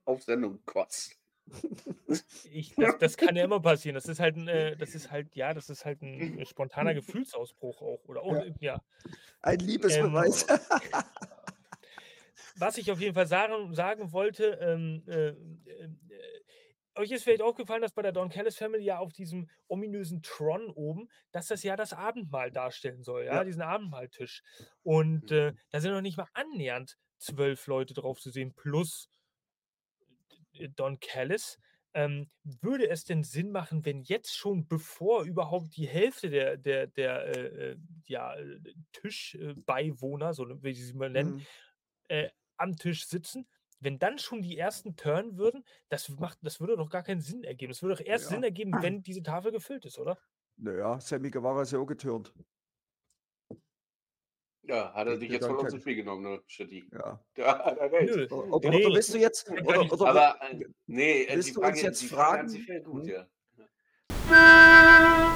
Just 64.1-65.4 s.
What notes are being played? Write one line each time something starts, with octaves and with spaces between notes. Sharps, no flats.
E4 G6